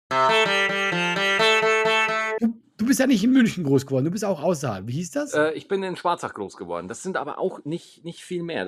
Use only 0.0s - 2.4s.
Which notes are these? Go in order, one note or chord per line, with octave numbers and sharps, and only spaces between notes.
C3
A3
G3
G3
F3
G3
A3
A3
A3
A3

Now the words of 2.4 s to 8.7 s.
Du, du bist ja nicht in München groß geworden, du bist auch außerhalb. Wie hieß das? Äh, ich bin in Schwarzach groß geworden. Das sind aber auch nicht, nicht viel mehr.